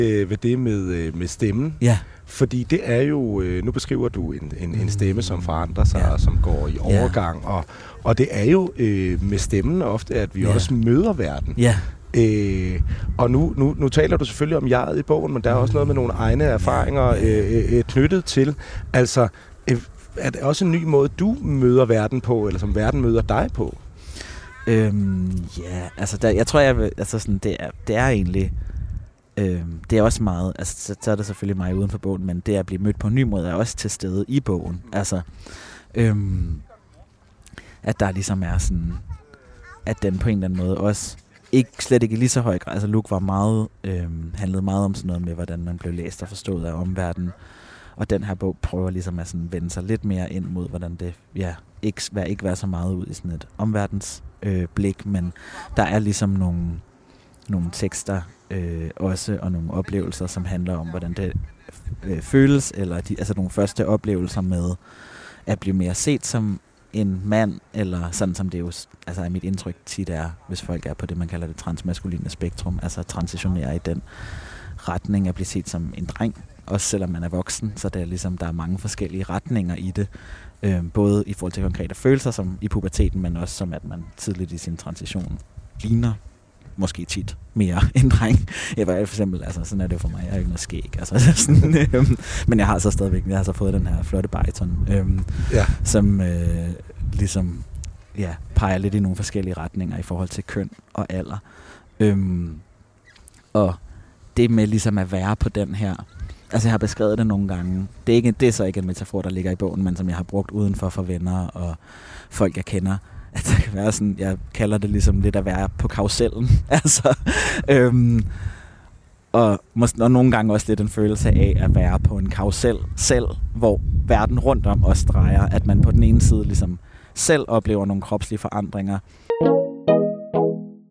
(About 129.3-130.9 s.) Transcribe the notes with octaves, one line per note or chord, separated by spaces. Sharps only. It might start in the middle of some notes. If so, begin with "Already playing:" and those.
Already playing: A#4 A#5
E3 A#3 C#4
E3 G#3 B3 D#5
E3 G#3 B3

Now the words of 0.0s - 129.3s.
øh, ved det med, øh, med stemmen. Ja. Fordi det er jo, øh, nu beskriver du en, en, en stemme, som forandrer sig, ja. og som går i overgang. Ja. Og, og det er jo øh, med stemmen ofte, at vi ja. også møder verden. Ja. Øh, og nu, nu, nu taler du selvfølgelig om jeget i bogen, men der er også noget med nogle egne erfaringer øh, øh, knyttet til. Altså, øh, er det også en ny måde, du møder verden på, eller som verden møder dig på? Øhm, ja, altså der, jeg tror, jeg altså sådan, det, er, det er egentlig, øhm, det er også meget, altså så, så er det selvfølgelig mig uden for bogen, men det at blive mødt på en ny måde er også til stede i bogen. Altså, øhm, at der ligesom er sådan, at den på en eller anden måde også ikke slet ikke i lige så høj grad. Altså Luke var meget, øh, handlede meget om sådan noget med, hvordan man blev læst og forstået af omverdenen. Og den her bog prøver ligesom at sådan vende sig lidt mere ind mod, hvordan det ja, ikke, være, ikke være så meget ud i sådan et omverdens øh, blik, men der er ligesom nogle, nogle tekster øh, også, og nogle oplevelser, som handler om, hvordan det øh, føles, eller de, altså nogle første oplevelser med at blive mere set som en mand, eller sådan som det jo altså er mit indtryk tit er, hvis folk er på det, man kalder det transmaskuline spektrum, altså transitionerer i den retning at blive set som en dreng, også selvom man er voksen, så det er ligesom, der er mange forskellige retninger i det, øh, både i forhold til konkrete følelser som i puberteten, men også som at man tidligt i sin transition ligner måske tit mere en dreng. Jeg var for eksempel, altså sådan er det for mig, jeg har ikke noget skæg. Altså, sådan, øhm, men jeg har så stadigvæk, jeg har så fået den her flotte bariton, øhm, ja. som øh, ligesom ja, peger lidt i nogle forskellige retninger i forhold til køn og alder. Øhm, og det med ligesom at være på den her, altså jeg har beskrevet det nogle gange, det er, ikke, det er så ikke en metafor, der ligger i bogen, men som jeg har brugt udenfor for venner og folk, jeg kender, at altså, der kan være sådan, jeg kalder det ligesom lidt at være på karusellen. altså, øhm, og, måske, og nogle gange også lidt en følelse af at være på en karusel selv, hvor verden rundt om os drejer, at man på den ene side ligesom selv oplever nogle kropslige forandringer,